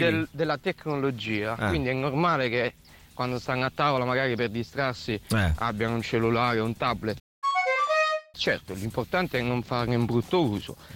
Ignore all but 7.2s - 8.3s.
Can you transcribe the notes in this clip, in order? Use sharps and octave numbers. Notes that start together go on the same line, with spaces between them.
C#6
F#5
C5
D6
D#5